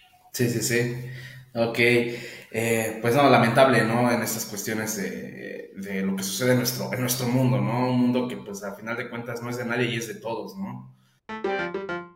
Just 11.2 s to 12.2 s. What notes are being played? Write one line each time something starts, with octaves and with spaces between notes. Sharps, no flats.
A3
G3 C4 G4 D5 G5
F3
G3
F3